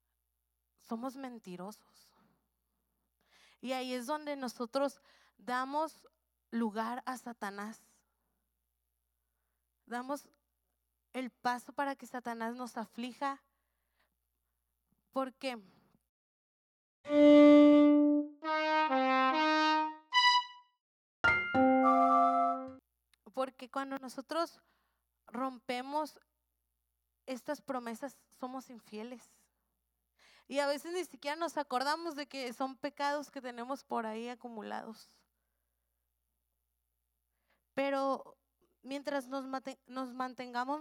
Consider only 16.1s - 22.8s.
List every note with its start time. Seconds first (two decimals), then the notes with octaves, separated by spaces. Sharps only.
17.09 D4 D5
18.44 D#4
18.90 C4
19.32 D#4
20.14 B5
21.24 F6 C7
21.54 C4
21.83 F5 D6 E6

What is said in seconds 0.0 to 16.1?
somos mentirosos. Y ahí es donde nosotros damos lugar a Satanás. Damos el paso para que Satanás nos aflija. ¿Por qué?